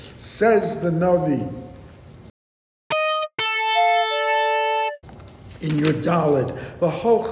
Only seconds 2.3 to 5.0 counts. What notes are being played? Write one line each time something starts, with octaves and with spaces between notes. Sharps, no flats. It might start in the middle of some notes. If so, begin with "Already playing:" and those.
D#5
A4
F5
D5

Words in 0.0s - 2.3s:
Says the Navi